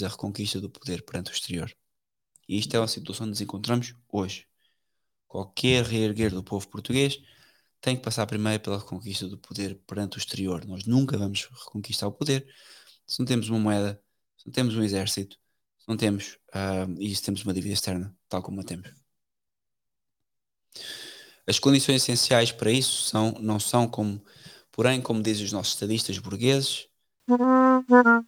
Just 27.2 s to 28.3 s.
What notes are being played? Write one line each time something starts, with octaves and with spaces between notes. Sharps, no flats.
B3
B3
C4
B3
A#3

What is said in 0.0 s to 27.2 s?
da reconquista do poder perante o exterior. E isto é uma situação que nos encontramos hoje. Qualquer reerguer do povo português tem que passar primeiro pela reconquista do poder perante o exterior. Nós nunca vamos reconquistar o poder se não temos uma moeda, se não temos um exército, se não temos uh, e se temos uma dívida externa, tal como a temos. As condições essenciais para isso são, não são como, porém, como dizem os nossos estadistas burgueses,